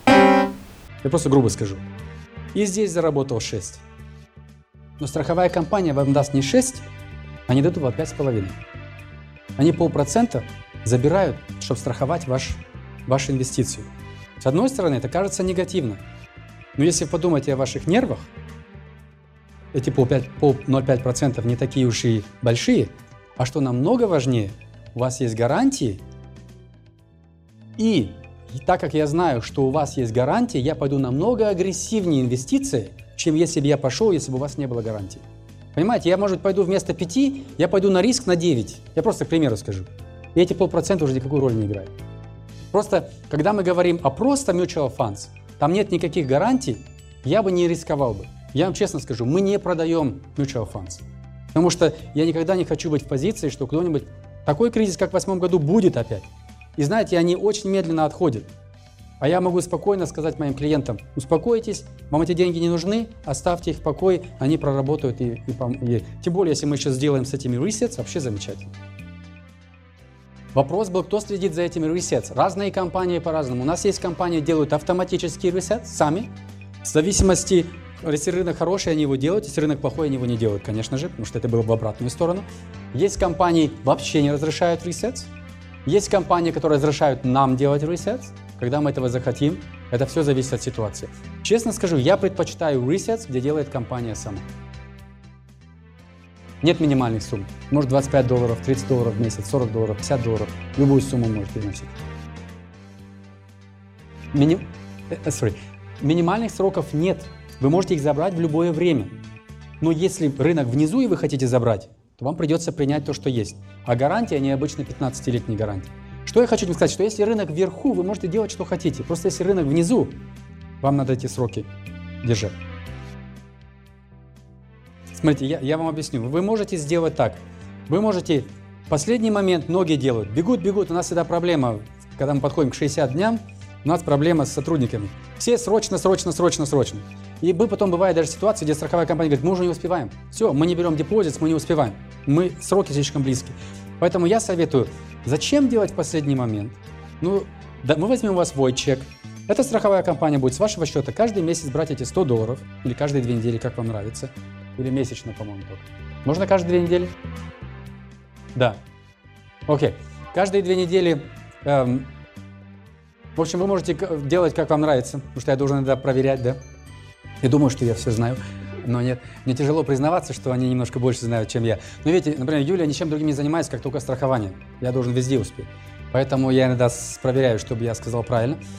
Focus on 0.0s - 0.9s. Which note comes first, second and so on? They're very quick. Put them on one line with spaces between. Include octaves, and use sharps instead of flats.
C4 C#4 G3